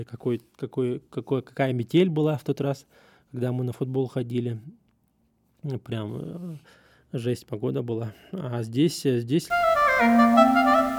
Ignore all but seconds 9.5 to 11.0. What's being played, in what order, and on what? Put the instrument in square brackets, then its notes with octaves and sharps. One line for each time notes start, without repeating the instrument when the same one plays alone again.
[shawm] F5
E5
D5
C5
[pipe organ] A#3 [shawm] A#4
[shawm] D5
[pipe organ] C4 [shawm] E5
[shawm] F5
D5
E5